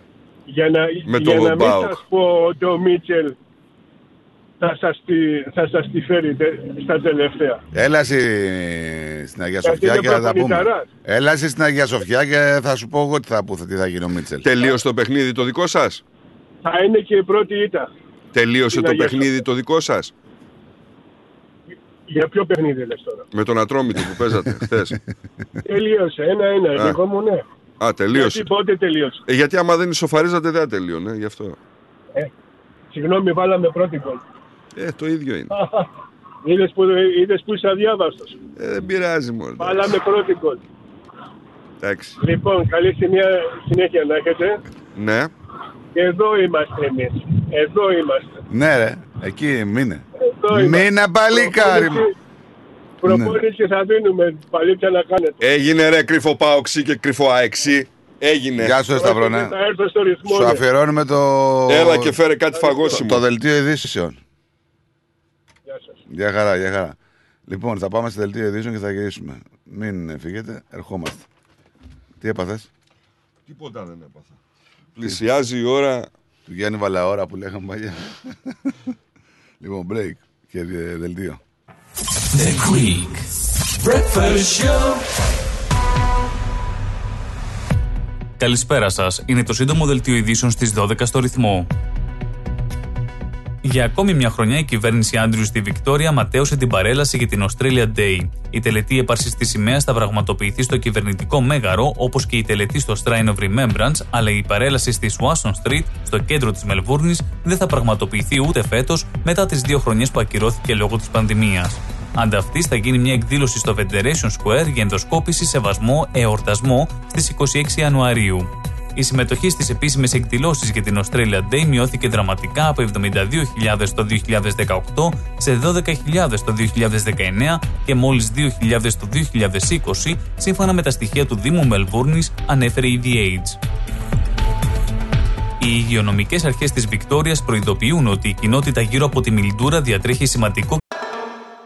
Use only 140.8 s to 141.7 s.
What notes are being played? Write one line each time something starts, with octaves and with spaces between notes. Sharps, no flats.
E4
A4
A#3